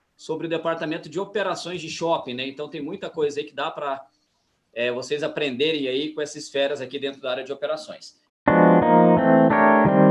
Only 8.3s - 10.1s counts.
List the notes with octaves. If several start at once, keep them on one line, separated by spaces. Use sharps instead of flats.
F3 G#3 B3 D4 F#4
F3 A#3 D#4
E3 A3 C4
A3 D4 G4 A#4 C#5
D#3 G3 C4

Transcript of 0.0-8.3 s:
sobre o departamento de operações de shopping, né? Então, tem muita coisa aí que dá para é, vocês aprenderem aí com essas esferas aqui dentro da área de operações.